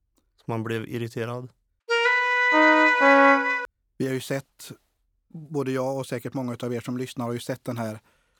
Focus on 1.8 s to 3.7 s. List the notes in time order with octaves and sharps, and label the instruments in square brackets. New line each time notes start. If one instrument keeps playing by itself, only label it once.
[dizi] A#4
B4
[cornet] D#4
C#4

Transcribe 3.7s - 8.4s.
Vi har ju sett, både jag och säkert många av er som lyssnar har ju sett den här,